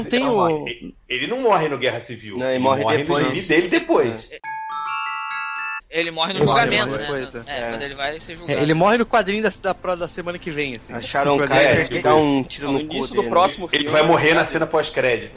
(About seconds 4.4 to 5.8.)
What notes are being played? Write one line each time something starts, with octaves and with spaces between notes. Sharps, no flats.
A5 G#6 C#7
D6 E6
C#6 F6 D7 E7 F7
B6
F6 G#6 B6 C#7 E7
A6 E7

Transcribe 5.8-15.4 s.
Ele morre no Ele morre julgamento, né? depois, é. É, É. quando ele vai ser julgado. É, ele morre no quadrinho da, da, da semana que vem, assim. A Sharon Tipo, Carter é, que tipo dá um tiro No no cu dele. do próximo Ele vai morrer na cena pós-crédito.